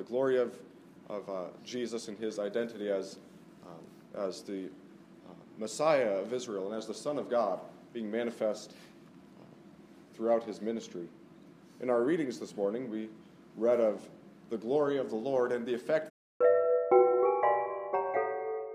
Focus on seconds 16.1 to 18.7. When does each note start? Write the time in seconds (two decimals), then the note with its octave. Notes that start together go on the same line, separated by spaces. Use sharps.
16.41 B4 D5 E5
16.91 F4 F#4 B4 F#5 G5
17.23 G4 A#4 G#5
17.43 D5 D#5 F5 G#5 B5 C6
17.93 G4 C#5 F#5 A#5
18.14 A4 C#5 F5 F#5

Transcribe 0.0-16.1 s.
glory of of uh, Jesus and his identity as, um, as the uh, Messiah of Israel and as the Son of God being manifest uh, throughout his ministry. In our readings this morning, we read of the glory of the Lord and the effect